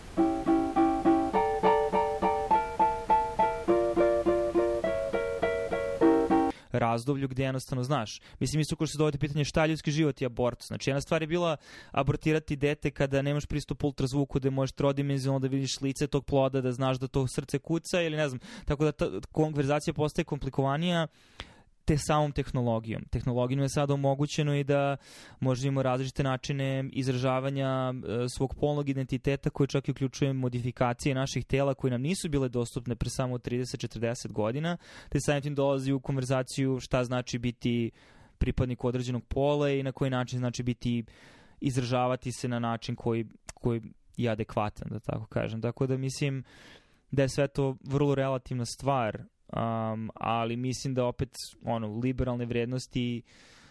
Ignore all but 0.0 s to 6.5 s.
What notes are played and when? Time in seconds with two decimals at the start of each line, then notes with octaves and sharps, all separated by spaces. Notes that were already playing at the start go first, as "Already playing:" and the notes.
0.17 C#4 E4 G4
0.46 C#4 E4 G4
0.76 C#4 E4 G4
1.05 C#4 E4 G4
1.33 A4 D5 G5 A#5
1.63 A4 D5 G5 A#5
1.92 A4 D5 G5 A#5
2.22 A4 D5 G5 A#5
2.51 A#4 E5 A5
2.79 A#4 E5 A5
3.09 A#4 E5 A5
3.39 A#4 E5 A5
3.68 F4 A#4 D5
3.96 F4 A#4 D5
4.26 F4 A#4 D5
4.54 F4 A#4 D5
4.84 A#4 C#5 E5
5.13 A#4 C#5 E5
5.42 A#4 C#5 E5
5.71 A#4 C#5 E5
6.01 C#4 E4 G4 A#4
6.30 C#4 E4 G4 A#4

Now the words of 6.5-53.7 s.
razdoblju gde jednostavno znaš. Mislim, isto ko što se dovede pitanje šta je ljudski život i abortus. Znači, jedna stvar je bila abortirati dete kada nemaš pristup ultrazvuku, da možeš trodimenzionalno da vidiš lice tog ploda, da znaš da to srce kuca ili ne znam. Tako da ta konverzacija postaje komplikovanija te samom tehnologijom. Tehnologijom je sada omogućeno i da možemo imamo različite načine izražavanja e, svog polnog identiteta koji čak i uključuje modifikacije naših tela koje nam nisu bile dostupne pre samo 30-40 godina, te samim tim dolazi u konverzaciju šta znači biti pripadnik određenog pola i na koji način znači biti izražavati se na način koji, koji je adekvatan, da tako kažem. Tako da mislim da je sve to vrlo relativna stvar um, ali mislim da opet ono liberalne vrednosti